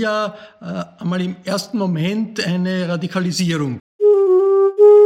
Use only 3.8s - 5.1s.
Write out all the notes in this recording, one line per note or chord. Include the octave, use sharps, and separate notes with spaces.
G#4
G4
F#4
G4
G#4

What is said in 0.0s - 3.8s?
ja äh, einmal im ersten Moment eine Radikalisierung